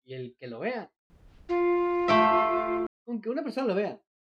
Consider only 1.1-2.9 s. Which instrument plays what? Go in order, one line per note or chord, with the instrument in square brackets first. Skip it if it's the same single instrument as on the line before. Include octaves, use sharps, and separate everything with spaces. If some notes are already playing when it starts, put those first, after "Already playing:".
[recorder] F4
[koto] A3 G4 E5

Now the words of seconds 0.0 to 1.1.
Y el que lo vea,